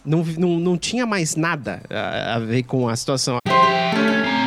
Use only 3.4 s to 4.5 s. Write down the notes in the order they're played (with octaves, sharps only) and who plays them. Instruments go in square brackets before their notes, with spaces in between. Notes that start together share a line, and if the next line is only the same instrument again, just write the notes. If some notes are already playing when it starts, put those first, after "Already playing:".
[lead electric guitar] F3 E5 [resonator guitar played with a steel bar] G4 C5
[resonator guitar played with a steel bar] G4
[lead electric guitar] A3 [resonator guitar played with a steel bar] C#4 A4
[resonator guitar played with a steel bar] C#4
[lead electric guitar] C4 A#5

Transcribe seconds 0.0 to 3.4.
Não, não, não tinha mais nada a, a ver com a situação.